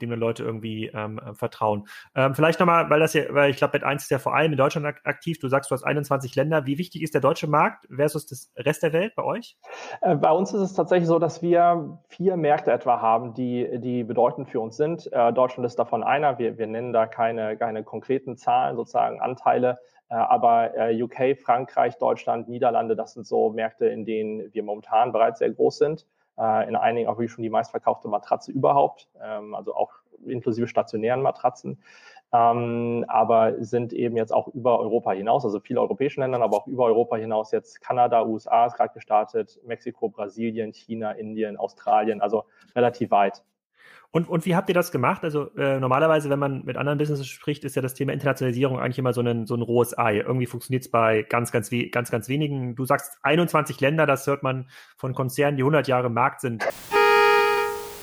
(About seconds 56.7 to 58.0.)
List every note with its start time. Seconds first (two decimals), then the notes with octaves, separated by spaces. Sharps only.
56.92 G#4 A#4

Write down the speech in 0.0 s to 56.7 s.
dem dann Leute irgendwie ähm, äh, vertrauen. Ähm, vielleicht nochmal, weil das ja, weil ich glaube, Bet 1 ist ja vor allem in Deutschland aktiv. Du sagst, du hast 21 Länder. Wie wichtig ist der deutsche Markt versus das Rest der Welt bei euch? Äh, bei uns ist es tatsächlich so, dass wir vier Märkte etwa haben, die, die bedeutend für uns sind. Äh, Deutschland ist davon einer. Wir, wir nennen da keine, keine konkreten Zahlen, sozusagen Anteile. Äh, aber äh, UK, Frankreich, Deutschland, Niederlande, das sind so Märkte, in denen wir momentan bereits sehr groß sind. Äh, in einigen auch wirklich schon die meistverkaufte Matratze überhaupt, ähm, also auch inklusive stationären Matratzen. Ähm, aber sind eben jetzt auch über Europa hinaus, also viele europäische Länder, aber auch über Europa hinaus jetzt Kanada, USA ist gerade gestartet, Mexiko, Brasilien, China, Indien, Australien, also relativ weit. Und, und wie habt ihr das gemacht? Also äh, normalerweise, wenn man mit anderen Businesses spricht, ist ja das Thema Internationalisierung eigentlich immer so ein, so ein rohes Ei. Irgendwie funktioniert es bei ganz, ganz, ganz, ganz wenigen. Du sagst 21 Länder, das hört man von Konzernen, die 100 Jahre im Markt sind,